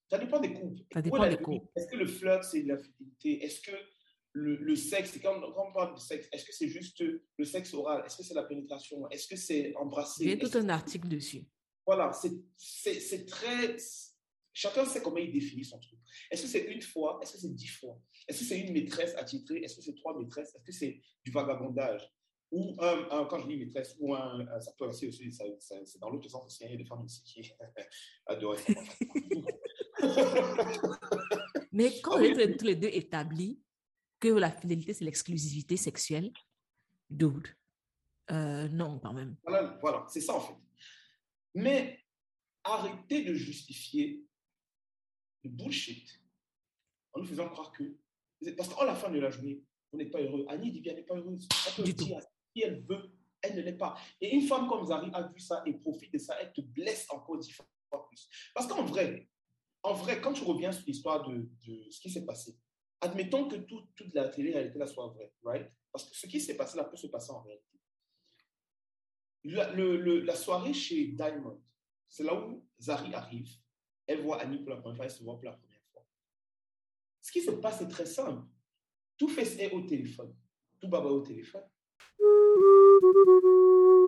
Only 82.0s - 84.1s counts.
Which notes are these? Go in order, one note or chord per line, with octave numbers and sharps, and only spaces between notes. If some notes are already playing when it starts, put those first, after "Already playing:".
G#4
F#4
G4
F#4
G4
F#4
F#4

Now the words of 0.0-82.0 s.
Ça dépend des couples. Ça dépend des couples. Est-ce que le flirt, c'est l'infidélité Est-ce que le, le sexe, quand, quand, on parle de sexe, est-ce que c'est juste le sexe oral? Est-ce que c'est la pénétration? Est-ce que c'est embrasser? Il y a tout un article dessus. Voilà, c'est très. Chacun sait comment il définit son truc. Est-ce que c'est une fois? Est-ce que c'est dix fois? Est-ce que c'est une maîtresse attitrée? Est-ce que c'est trois maîtresses? Est-ce que c'est du vagabondage? Ou un, quand je dis maîtresse, ou un, ça peut aussi, aussi c'est dans l'autre sens aussi, il y a des femmes aussi qui adorent Mais quand vous êtes tous les deux établis que la fidélité, c'est l'exclusivité sexuelle, dude, euh, non, quand même. Voilà, voilà c'est ça en fait. Mais arrêtez de justifier le bullshit en nous faisant croire que. Parce qu'à la fin de la journée, vous n'êtes pas heureux. Annie dit bien, n'est pas heureuse. Elle peut du dire si elle veut, elle ne l'est pas. Et une femme comme Zari a vu ça et profite de ça, elle te blesse encore dix fois plus. Parce qu'en vrai, en vrai, quand tu reviens sur l'histoire de, ce qui s'est passé, admettons que tout, toute la télé-réalité là soit vraie, right? Parce que ce qui s'est passé là peut se passer en réalité. La soirée chez Diamond, c'est là où Zari arrive, elle voit Annie pour la première fois, elle se voit pour la première fois. Ce qui se passe est très simple. Tout fait est au téléphone, tout baba au téléphone.